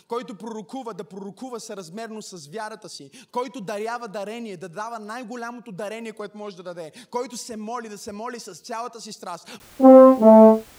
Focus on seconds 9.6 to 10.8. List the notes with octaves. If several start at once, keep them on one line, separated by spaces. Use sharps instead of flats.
C4
A3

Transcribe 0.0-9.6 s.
Който пророкува, да пророкува съразмерно с вярата си. Който дарява дарение, да дава най-голямото дарение, което може да даде. Който се моли, да се моли с цялата си страст.